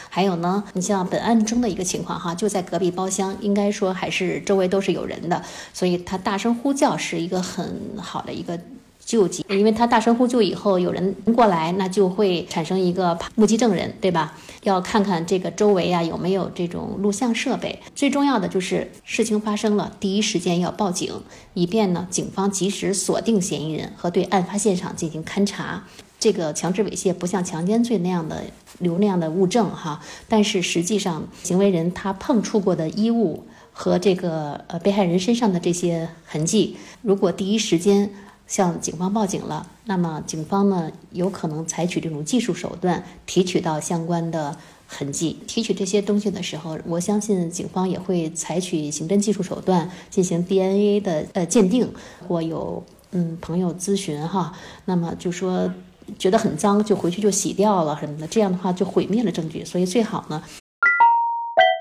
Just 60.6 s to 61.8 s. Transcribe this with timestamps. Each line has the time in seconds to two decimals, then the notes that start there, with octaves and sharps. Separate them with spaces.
60.83 F6 B6
61.00 A#5
61.57 E5 F#5 G6 B6 G7